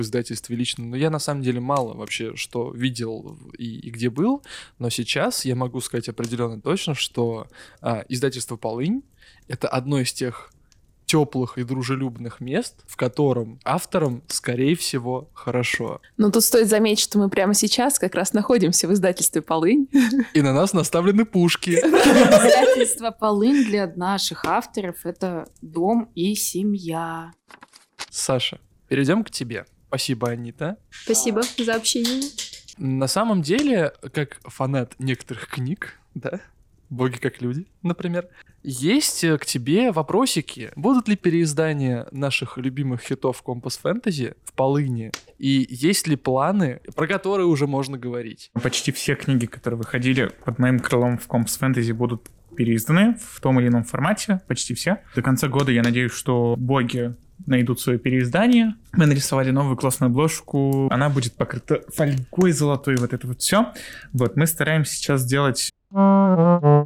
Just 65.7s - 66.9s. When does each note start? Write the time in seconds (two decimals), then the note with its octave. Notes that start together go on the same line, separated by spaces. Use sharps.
65.94 G3
66.28 F#3
66.36 E3
66.45 F3
66.62 D3